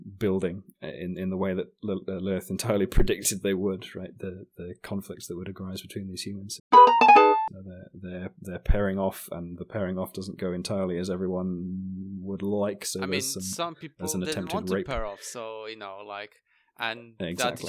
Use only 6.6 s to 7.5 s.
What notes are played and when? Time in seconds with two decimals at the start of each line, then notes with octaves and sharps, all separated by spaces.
6.72 D#4 G#4 B4 B5
6.87 A#5
7.01 A5
7.08 G#5
7.15 D#4 G#4 B4 A5